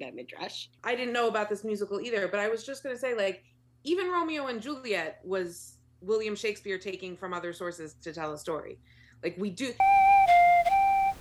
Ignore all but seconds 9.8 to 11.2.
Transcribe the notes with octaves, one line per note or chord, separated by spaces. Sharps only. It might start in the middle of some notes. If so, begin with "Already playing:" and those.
Already playing: G5
F5
F5
G5